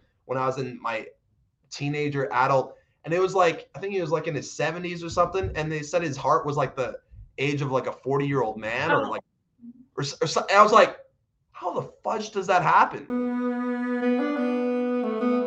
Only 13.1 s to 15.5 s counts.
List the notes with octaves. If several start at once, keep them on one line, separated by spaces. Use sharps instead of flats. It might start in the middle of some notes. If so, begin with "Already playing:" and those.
Already playing: B3
B3
D4
B3
A3
B3